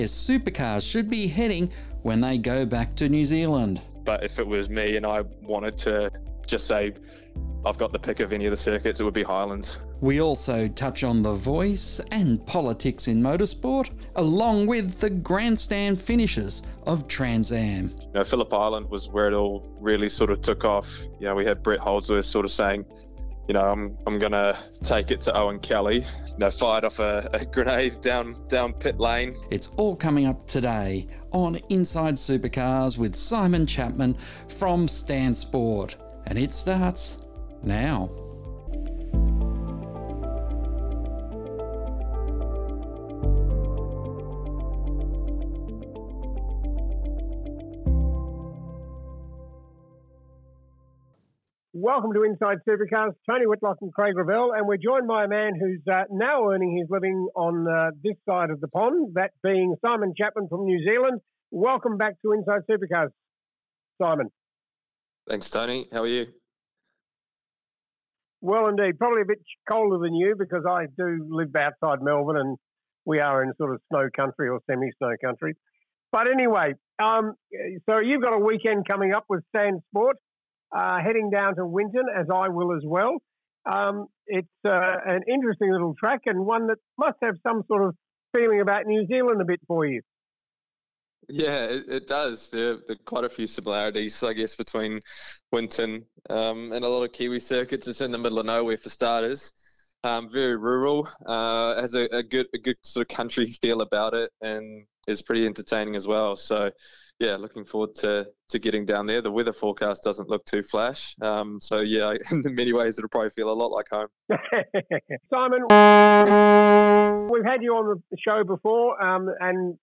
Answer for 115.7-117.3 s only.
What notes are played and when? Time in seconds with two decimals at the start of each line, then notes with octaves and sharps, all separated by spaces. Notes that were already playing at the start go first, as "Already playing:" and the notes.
Already playing: G#3
116.28 G#3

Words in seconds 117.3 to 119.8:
we've had you on the show before, um, and